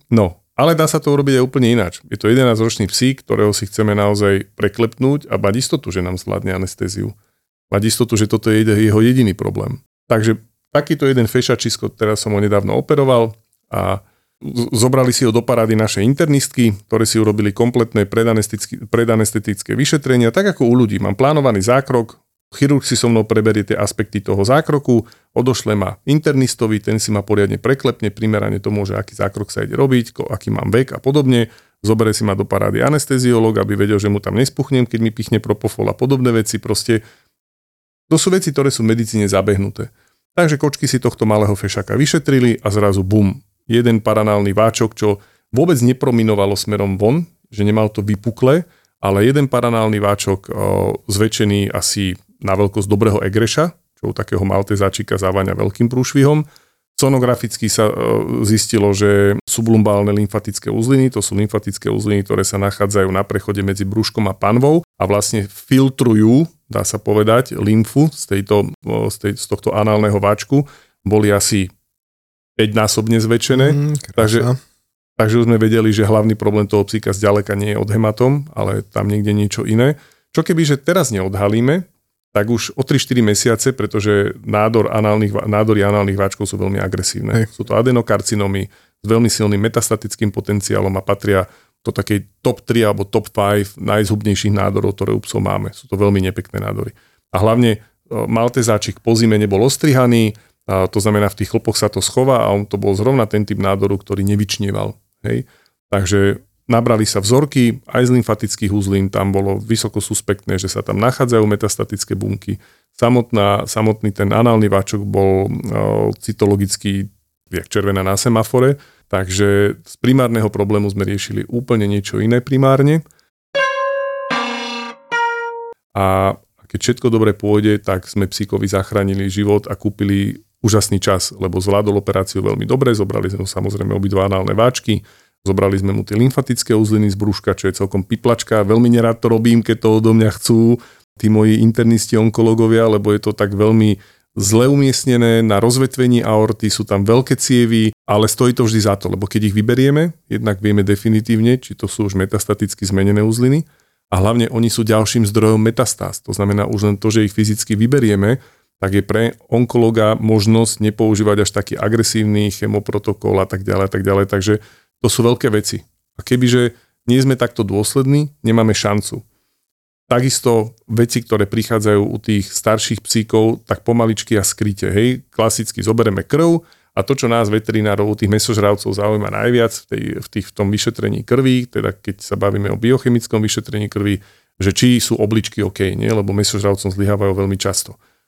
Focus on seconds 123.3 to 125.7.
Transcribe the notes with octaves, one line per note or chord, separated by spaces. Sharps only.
C5 C#5
A#3
A#4